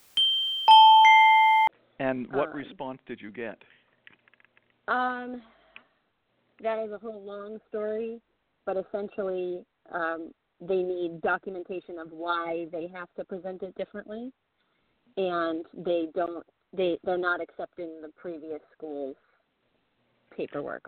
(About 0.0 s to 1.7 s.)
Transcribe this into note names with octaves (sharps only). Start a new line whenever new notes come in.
G7
A5 G7
C7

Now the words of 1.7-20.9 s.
And what Um, response did you get? um, that is a whole long story. But essentially, um, they need documentation of why they have to present it differently, and they don't. They they're not accepting the previous school's paperwork